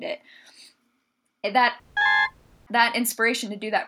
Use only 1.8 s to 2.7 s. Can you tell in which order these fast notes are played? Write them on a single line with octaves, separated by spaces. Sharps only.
G#5 A5 C6